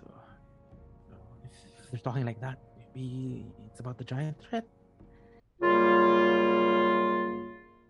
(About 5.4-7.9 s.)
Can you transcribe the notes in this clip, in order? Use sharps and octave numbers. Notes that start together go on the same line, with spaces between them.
F#2 C#3 G3 A#3 F4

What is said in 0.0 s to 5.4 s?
Uh, if they're talking like that, maybe it's about the giant threat.